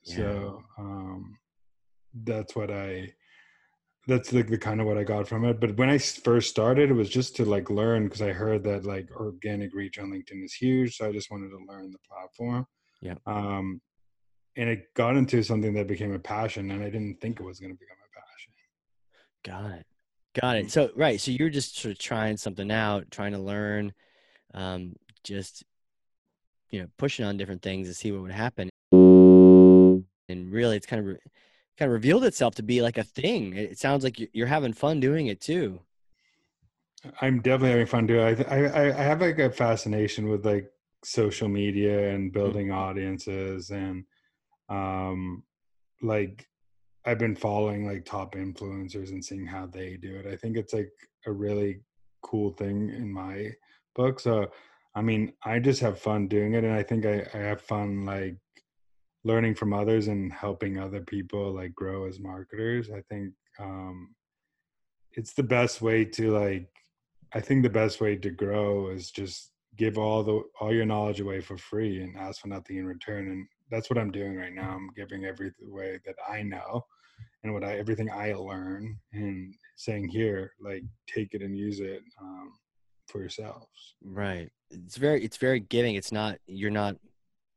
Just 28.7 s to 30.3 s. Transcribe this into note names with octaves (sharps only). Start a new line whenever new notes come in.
F#2